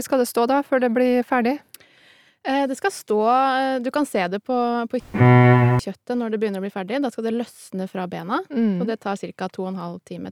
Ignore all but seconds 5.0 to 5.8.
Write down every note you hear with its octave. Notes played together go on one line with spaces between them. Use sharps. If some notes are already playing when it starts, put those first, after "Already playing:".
B2